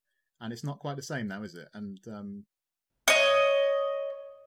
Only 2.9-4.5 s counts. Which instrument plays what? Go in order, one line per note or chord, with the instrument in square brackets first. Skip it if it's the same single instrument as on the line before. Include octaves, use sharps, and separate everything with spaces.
[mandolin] C#5 D#5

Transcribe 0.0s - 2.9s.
and it's not quite the same now, is it? And um,